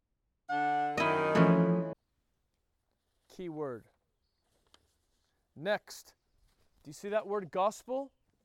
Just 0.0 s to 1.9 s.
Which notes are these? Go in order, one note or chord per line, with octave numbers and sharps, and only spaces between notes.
D3 D4 F#5
F#2 D#3 E4 D#5
E3 F3 A3 C#4